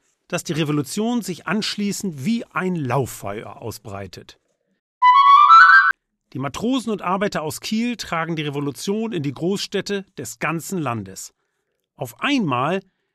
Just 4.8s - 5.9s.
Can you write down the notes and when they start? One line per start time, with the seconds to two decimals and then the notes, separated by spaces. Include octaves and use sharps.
5.02 B5
5.14 C#6
5.25 C#6
5.36 D6
5.48 E6
5.60 F#6
5.71 G6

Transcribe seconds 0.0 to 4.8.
dass die Revolution sich anschließend wie ein Lauffeuer ausbreitet.